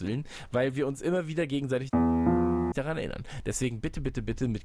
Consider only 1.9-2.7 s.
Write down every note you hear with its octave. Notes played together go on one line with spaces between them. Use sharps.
E2
F3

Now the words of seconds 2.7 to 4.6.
daran erinnern. Deswegen bitte, bitte, bitte mit